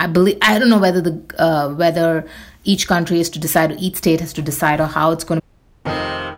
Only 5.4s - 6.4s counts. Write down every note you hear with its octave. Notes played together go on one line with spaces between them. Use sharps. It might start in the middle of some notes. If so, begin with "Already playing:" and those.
F1 C3 D#3 F3 D#4